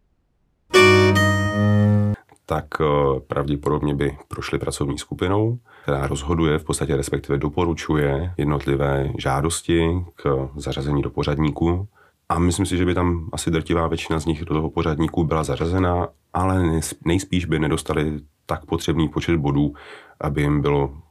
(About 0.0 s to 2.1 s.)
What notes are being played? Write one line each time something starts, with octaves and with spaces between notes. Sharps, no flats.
G2 D#4 F#4 D5 A5
D#5
G#2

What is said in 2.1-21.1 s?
tak eh, pravděpodobně by prošli pracovní skupinou, která rozhoduje, v podstatě respektive doporučuje jednotlivé žádosti k zařazení do pořadníku. A myslím si, že by tam asi drtivá většina z nich do toho pořadníku byla zařazena, ale nejspíš by nedostali tak potřebný počet bodů, aby jim bylo